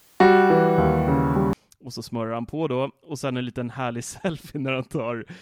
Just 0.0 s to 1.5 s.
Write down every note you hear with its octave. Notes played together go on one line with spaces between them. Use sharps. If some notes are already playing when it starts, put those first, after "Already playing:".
G3 F#4
E3
D#2
C#3
G3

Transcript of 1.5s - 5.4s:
och så smörar han på då och sen en liten härlig selfie när han tar